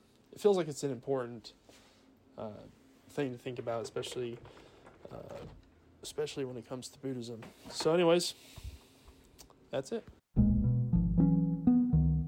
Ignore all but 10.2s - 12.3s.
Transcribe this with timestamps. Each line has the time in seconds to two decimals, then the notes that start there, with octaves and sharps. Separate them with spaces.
10.36 D1 B1 A#2 G#3
10.64 B2
10.93 G#1 F3
11.17 E3 F#3 C4 C#4
11.67 B3
11.93 C#2 D#3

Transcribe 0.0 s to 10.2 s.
it feels like it's an important uh, thing to think about, especially uh, especially when it comes to Buddhism. So, anyways, that's it.